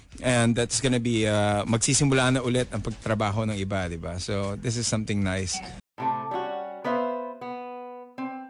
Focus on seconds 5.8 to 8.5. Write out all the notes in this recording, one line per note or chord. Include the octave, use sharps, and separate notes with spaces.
A2 C3 A3
G3 C#4 D#4 F#4
B3 B4 C5 E5 F5
B3
C4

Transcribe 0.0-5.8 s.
and that's gonna be uh, magsisimula na ulit ang pagtrabaho ng iba, di ba? So this is something nice.